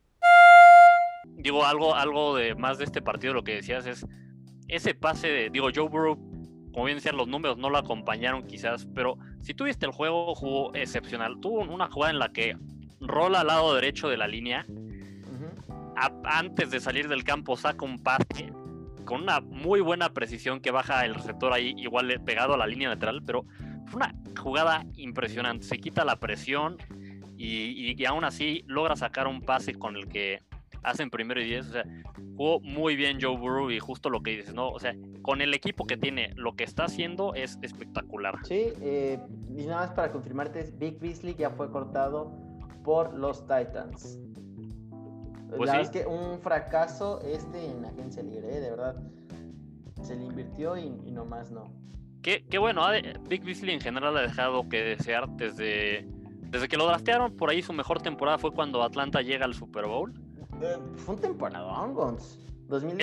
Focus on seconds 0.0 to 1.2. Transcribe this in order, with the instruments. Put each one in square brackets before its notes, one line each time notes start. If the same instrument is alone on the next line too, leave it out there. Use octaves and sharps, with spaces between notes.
[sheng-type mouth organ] F5